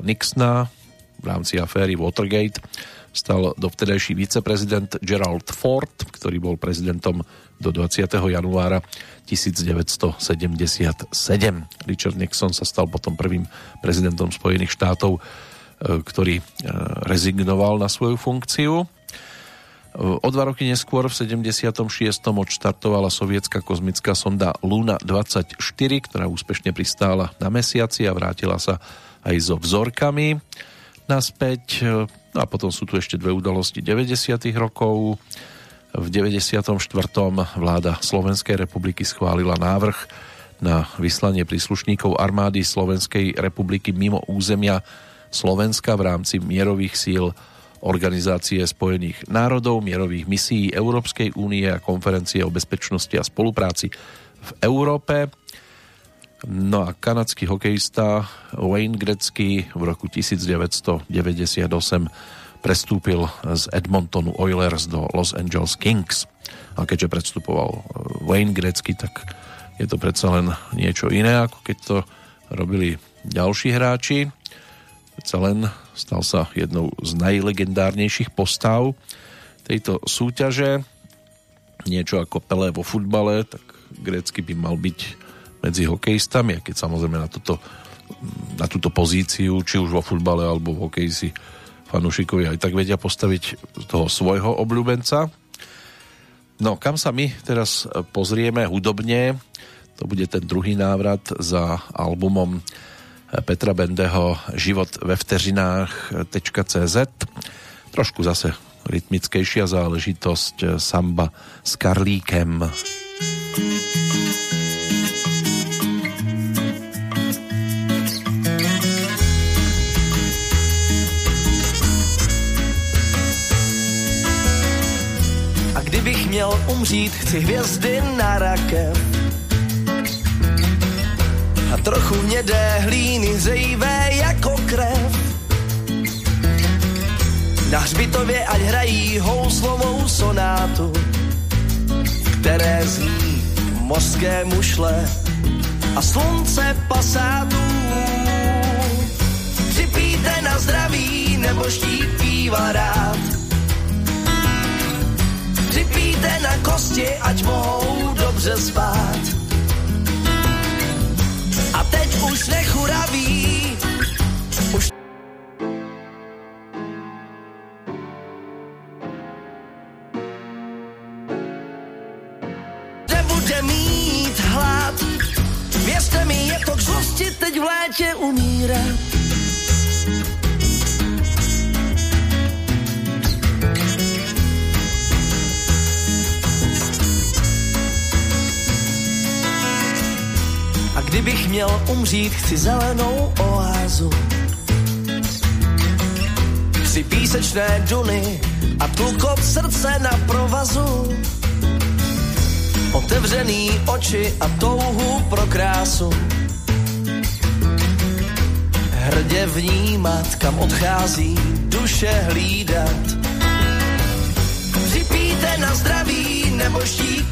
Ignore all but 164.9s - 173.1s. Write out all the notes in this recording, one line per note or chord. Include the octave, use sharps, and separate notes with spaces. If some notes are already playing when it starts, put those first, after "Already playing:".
Already playing: C#2 C3 G#3 C#4
A2 E3 A3 C4 E4
A2 E3 G#3
G2 D3 F#3 A3
D#2 C#3 E3 G#3 C4
A#2 F#3 A#3
C#3 E3 A3 C#4 F#4
F#2 C#3 F3 A#3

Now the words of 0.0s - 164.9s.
Nixona v rámci aféry Watergate stal dovtedajší viceprezident Gerald Ford, ktorý bol prezidentom do 20. januára 1977. Richard Nixon sa stal potom prvým prezidentom Spojených štátov, e, ktorý e, rezignoval na svoju funkciu. O dva roky neskôr v 76. odštartovala sovietská kozmická sonda Luna 24, ktorá úspešne pristála na mesiaci a vrátila sa aj so vzorkami naspäť. No a potom sú tu ešte dve udalosti 90. rokov. V 94. vláda Slovenskej republiky schválila návrh na vyslanie príslušníkov armády Slovenskej republiky mimo územia Slovenska v rámci mierových síl Organizácie spojených národov, mierových misií Európskej únie a konferencie o bezpečnosti a spolupráci v Európe. No a kanadský hokejista Wayne Gretzky v roku 1998 prestúpil z Edmontonu Oilers do Los Angeles Kings. A keďže predstupoval eh, Wayne Gretzky, tak je to predsa len niečo iné, ako keď to robili ďalší hráči. Predsa len stal sa jednou z najlegendárnejších postav tejto súťaže. Niečo ako Pelé vo futbale, tak Grecky by mal byť medzi hokejistami, keď samozrejme na, toto, na túto pozíciu, či už vo futbale alebo v hokeji si fanúšikovia aj tak vedia postaviť toho svojho obľúbenca. No, kam sa my teraz pozrieme hudobne, to bude ten druhý návrat za albumom Petra Bendeho Život ve vteřinách.cz Trošku zase rytmickejšia záležitosť samba s Karlíkem. Kdybych měl umřít, chci hvězdy na rakev. A trochu mědé hlíny zejvé jako krev. Na hřbitově ať hrají houslovou sonátu, které zní mořské mušle a slunce pasátů. Připíte na zdraví nebo štít píva rád Připíte na kosti, ať mohou dobře spát. Už